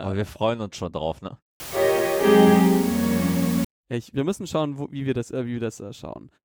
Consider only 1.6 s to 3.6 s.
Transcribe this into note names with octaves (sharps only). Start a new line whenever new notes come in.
F4 G4 A#4 C#5 D#5
F#3 G#3 C4 D#4 G4 G#4
F2 G3 A#3 C#4 C#5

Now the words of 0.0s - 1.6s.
Aber wir freuen uns schon drauf, ne?